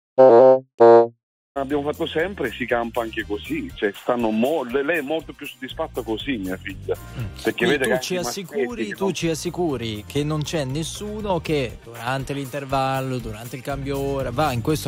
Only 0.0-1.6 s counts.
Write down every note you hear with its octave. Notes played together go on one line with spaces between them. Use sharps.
C3
A#2
C3
A#2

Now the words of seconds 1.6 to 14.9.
abbiamo fatto sempre si campa anche così, cioè, stanno mo- lei è molto più soddisfatta così mia figlia, perché Quindi vede tu che ci, assicuri, che tu non- ci assicuri che non c'è nessuno che durante l'intervallo, durante il cambio ora, va in questo